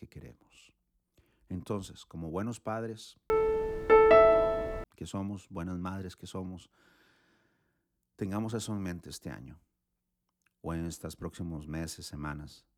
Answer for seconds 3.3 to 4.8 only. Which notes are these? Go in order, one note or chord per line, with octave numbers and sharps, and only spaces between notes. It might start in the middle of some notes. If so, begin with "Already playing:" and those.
Already playing: A4
A4
E5